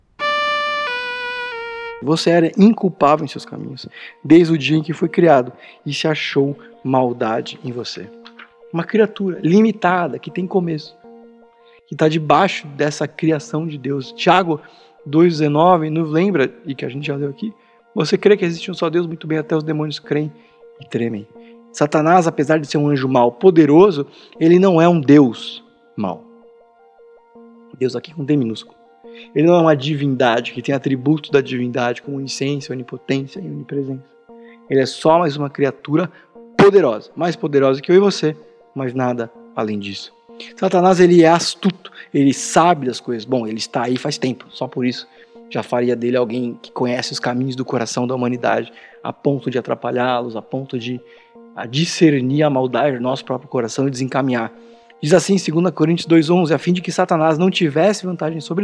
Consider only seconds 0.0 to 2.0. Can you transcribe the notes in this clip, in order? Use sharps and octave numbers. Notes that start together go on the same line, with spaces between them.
D5
B4
A#4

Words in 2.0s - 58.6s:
Você era inculpável em seus caminhos, desde o dia em que foi criado, e se achou maldade em você. Uma criatura limitada, que tem começo, que está debaixo dessa criação de Deus. Tiago 2,19 nos lembra, e que a gente já leu aqui, você crê que existe um só Deus, muito bem, até os demônios creem e tremem. Satanás, apesar de ser um anjo mau poderoso, ele não é um Deus mau. Deus aqui com D minúsculo. Ele não é uma divindade que tem atributos da divindade, como onisciência, onipotência e onipresença. Ele é só mais uma criatura poderosa, mais poderosa que eu e você, mas nada além disso. Satanás ele é astuto, ele sabe das coisas. Bom, ele está aí faz tempo, só por isso já faria dele alguém que conhece os caminhos do coração da humanidade, a ponto de atrapalhá-los, a ponto de a discernir a maldade do nosso próprio coração e desencaminhar. Diz assim em 2 Coríntios 2,11: a fim de que Satanás não tivesse vantagem sobre